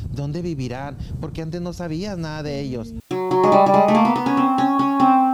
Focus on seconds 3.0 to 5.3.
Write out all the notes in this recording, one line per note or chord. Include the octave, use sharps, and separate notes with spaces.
F#3
F#3
G#3
G3
G3
G#3
A3
A#3
B3
B3
C#4
C4
C#4
C#4
C4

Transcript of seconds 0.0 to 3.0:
¿Dónde vivirán? Porque antes no sabías nada de ellos.